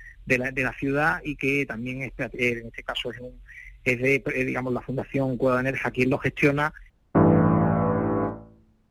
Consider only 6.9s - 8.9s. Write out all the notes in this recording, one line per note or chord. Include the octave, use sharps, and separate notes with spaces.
A1 G2 E3 A3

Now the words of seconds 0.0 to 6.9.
de la, ciudad y que también eh, en este caso es, un, es de digamos la Fundación Cueva de Nerja quien lo gestiona